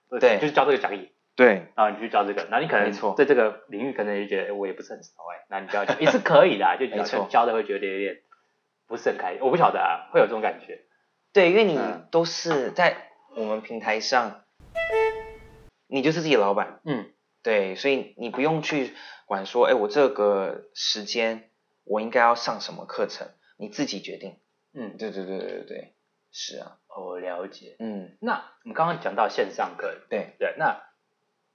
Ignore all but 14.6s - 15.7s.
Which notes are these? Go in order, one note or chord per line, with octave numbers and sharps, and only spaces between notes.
E5
A4